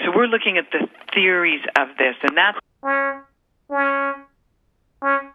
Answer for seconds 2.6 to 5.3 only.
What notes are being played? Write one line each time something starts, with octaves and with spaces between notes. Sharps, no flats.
C#4
C#4
C#4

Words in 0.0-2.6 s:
so we're looking at the theories of this, and that's